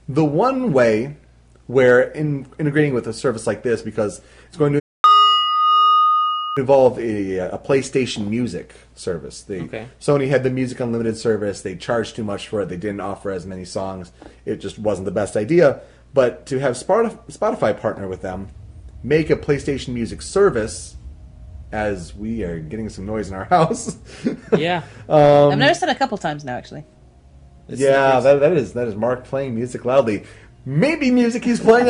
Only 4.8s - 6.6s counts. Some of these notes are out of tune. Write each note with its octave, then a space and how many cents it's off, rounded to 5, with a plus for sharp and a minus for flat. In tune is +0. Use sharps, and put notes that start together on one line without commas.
D#6 -10